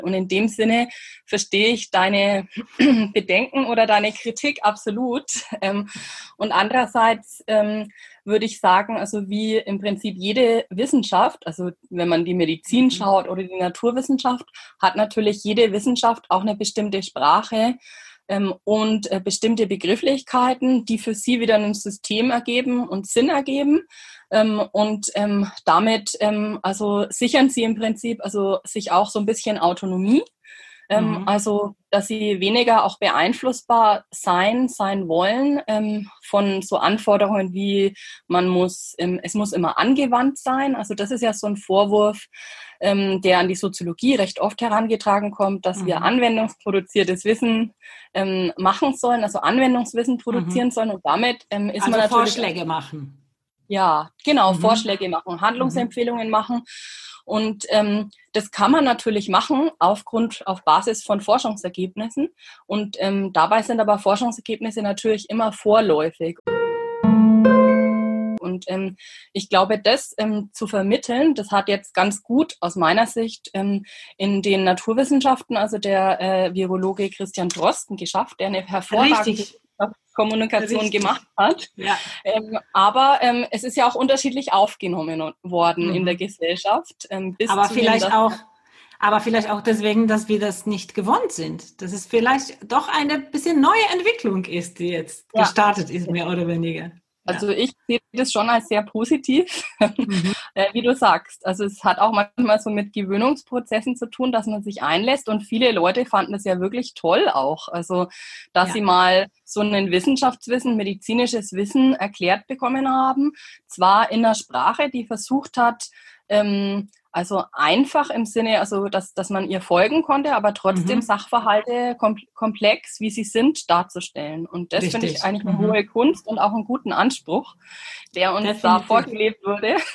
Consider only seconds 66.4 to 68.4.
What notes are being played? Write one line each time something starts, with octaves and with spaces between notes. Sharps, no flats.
A#4
A3
C5
C#7